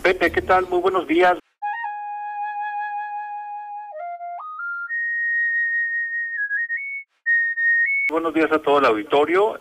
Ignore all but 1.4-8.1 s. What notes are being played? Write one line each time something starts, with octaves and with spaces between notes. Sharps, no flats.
G#5
A#5
G#5
D#5
F5
F5
D#6
F6
A#6
G#6
G#6
A#6
A#6
C#7
A#6
A#6
C#7